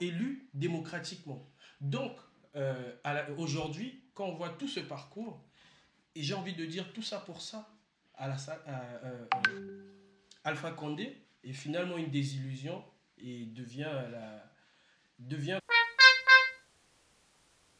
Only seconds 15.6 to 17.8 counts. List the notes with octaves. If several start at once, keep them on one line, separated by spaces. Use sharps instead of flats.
A#4
C5
C5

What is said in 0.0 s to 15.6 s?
élu démocratiquement. Donc, euh, aujourd'hui, quand on voit tout ce parcours, et j'ai envie de dire tout ça pour ça, à la, euh, euh, Alpha Condé est finalement une désillusion et devient, la, devient